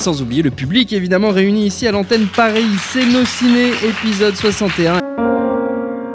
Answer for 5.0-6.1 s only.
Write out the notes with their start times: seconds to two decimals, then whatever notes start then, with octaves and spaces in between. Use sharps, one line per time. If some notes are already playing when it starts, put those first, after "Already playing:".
Already playing: C#4
5.18 A#3
5.24 C4
5.37 C4
5.50 A#3